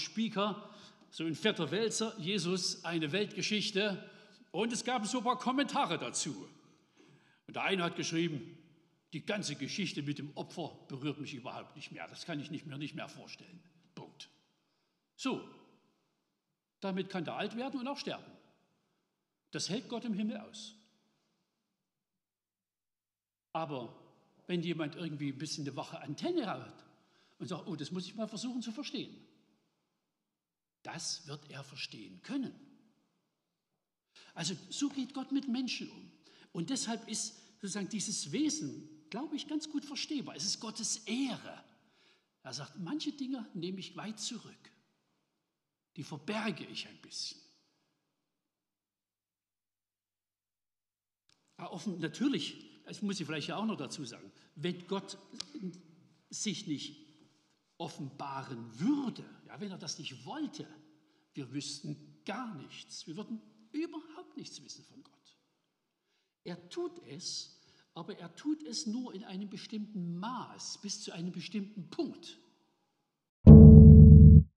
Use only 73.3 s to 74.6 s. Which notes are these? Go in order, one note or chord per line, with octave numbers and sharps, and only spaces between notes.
G1 D#2 A3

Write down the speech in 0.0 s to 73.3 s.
Spieker, so ein fetter Wälzer, Jesus, eine Weltgeschichte. Und es gab so ein paar Kommentare dazu. Und der eine hat geschrieben, die ganze Geschichte mit dem Opfer berührt mich überhaupt nicht mehr. Das kann ich nicht mehr, nicht mehr vorstellen. Punkt. So, damit kann der alt werden und auch sterben. Das hält Gott im Himmel aus. Aber wenn jemand irgendwie ein bisschen eine wache Antenne hat und sagt, oh, das muss ich mal versuchen zu verstehen. Das wird er verstehen können. Also so geht Gott mit Menschen um. Und deshalb ist sozusagen dieses Wesen, glaube ich, ganz gut verstehbar. Es ist Gottes Ehre. Er sagt, manche Dinge nehme ich weit zurück. Die verberge ich ein bisschen. Offen, natürlich das muss ich vielleicht ja auch noch dazu sagen, wenn Gott sich nicht offenbaren würde, ja, wenn er das nicht wollte, wir wüssten gar nichts. Wir würden überhaupt nichts wissen von Gott. Er tut es, aber er tut es nur in einem bestimmten Maß, bis zu einem bestimmten Punkt.